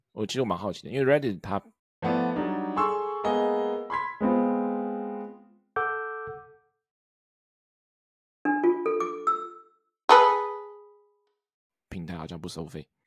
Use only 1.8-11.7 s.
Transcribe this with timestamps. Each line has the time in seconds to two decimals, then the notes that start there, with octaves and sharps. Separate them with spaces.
2.02 F3 A3 B3 E4 D5
2.36 F#3 G3 D4 D#4 G4
2.76 G#4 A4 C6 C#6 E6
3.24 G#3 A#3 B3 G#4 D#5
3.90 B5 C6 G#6 B6
4.20 G#3 B3 C4 F4
5.76 A4 F#5 D6 E6 G6
8.45 D4
8.64 F4
8.86 A4
9.00 D6
9.27 E6
10.09 G#4 A4 B4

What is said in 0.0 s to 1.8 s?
我其实我蛮好奇的，因为 Reddit 它